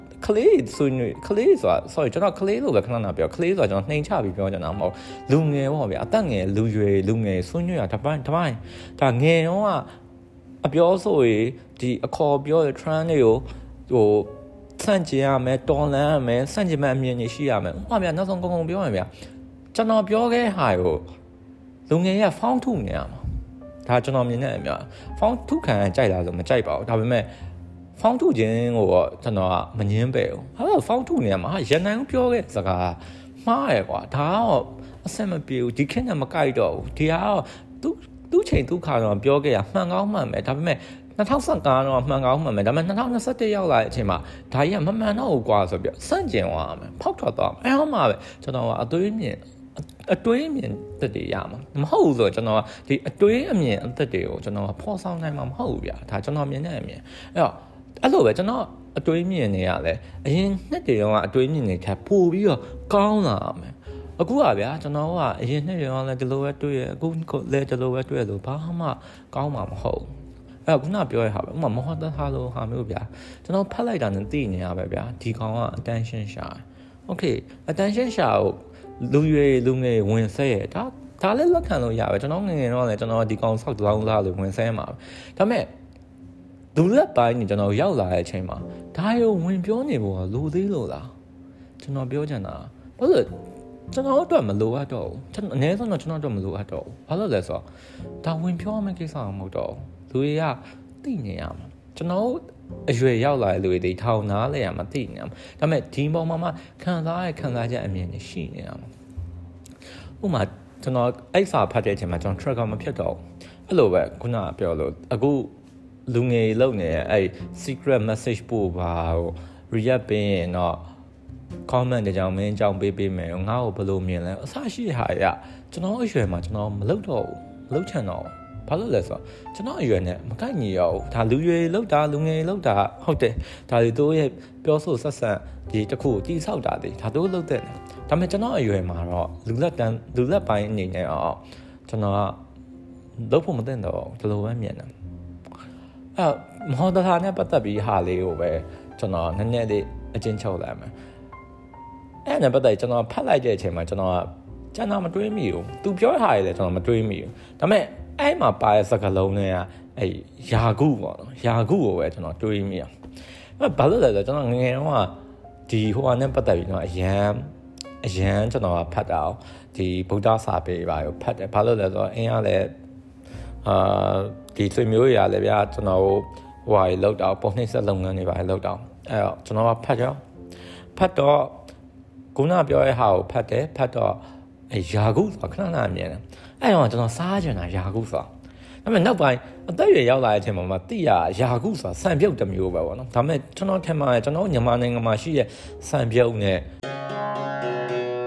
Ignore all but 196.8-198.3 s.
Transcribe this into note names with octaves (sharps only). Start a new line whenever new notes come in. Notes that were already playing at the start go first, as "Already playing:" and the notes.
C#3 D#5
G#3
C#3
B2
B2